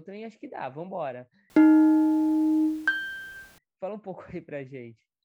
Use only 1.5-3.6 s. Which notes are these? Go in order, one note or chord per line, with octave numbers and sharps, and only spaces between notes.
D#4
G6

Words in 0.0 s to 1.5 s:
eu também acho que dá, vamos embora.